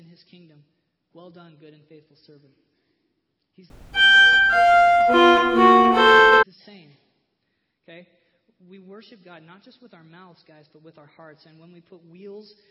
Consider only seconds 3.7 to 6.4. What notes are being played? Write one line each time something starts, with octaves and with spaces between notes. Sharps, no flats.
G5
F5
B3 F4
A#3 F#4
A4 C5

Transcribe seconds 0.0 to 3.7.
in his kingdom, Well done, good and faithful servant? He's